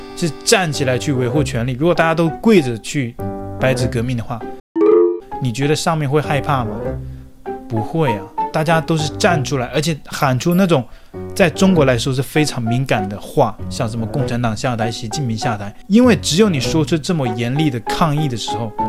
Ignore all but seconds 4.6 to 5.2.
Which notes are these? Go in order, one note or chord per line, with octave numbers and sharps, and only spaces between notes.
E4
G#4
A4
F4